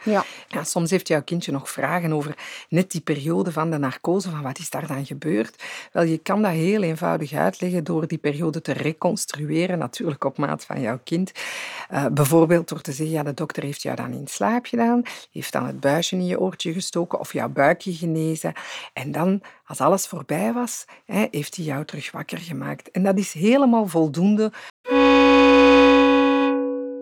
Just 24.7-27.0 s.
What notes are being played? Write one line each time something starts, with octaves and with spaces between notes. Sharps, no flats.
C#4 B4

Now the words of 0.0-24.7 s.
Ja. ja. soms heeft jouw kindje nog vragen over net die periode van de narcose, van wat is daar dan gebeurd. Wel, je kan dat heel eenvoudig uitleggen door die periode te reconstrueren, natuurlijk op maat van jouw kind. Uh, bijvoorbeeld door te zeggen ja, de dokter heeft jou dan in slaap gedaan, heeft dan het buisje in je oortje gestoken of jouw buikje genezen. En dan, als alles voorbij was, heeft hij jou terug wakker gemaakt. En dat is helemaal voldoende